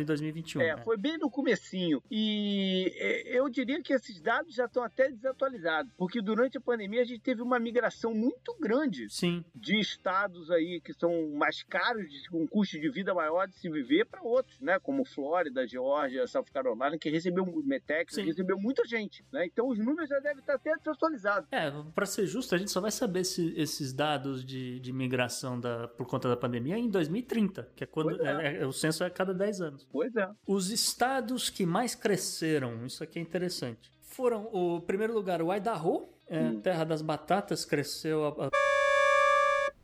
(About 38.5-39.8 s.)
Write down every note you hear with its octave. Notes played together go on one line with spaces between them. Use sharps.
C#5 D5 D6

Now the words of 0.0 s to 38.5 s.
em 2021. É, né? foi bem no comecinho. E é, eu diria que esses dados já estão até desatualizados, porque durante a pandemia a gente teve uma migração muito grande Sim, de estados aí que são mais caros, com custo de vida maior de se viver, para outros, né? Como Flórida, Geórgia, South Carolina, que recebeu Metex, recebeu muita gente, né? Então os números já devem estar até desatualizados. É, ser justo, a gente só vai saber se- esses dados de, de migração da, por conta da pandemia em 2030, que é quando é. é- é- o censo é a cada 10 anos. Pois é. Os estados que mais cresceram, isso aqui é interessante, foram o primeiro lugar, o Idaho, é, Hum. terra das batatas, cresceu, a, a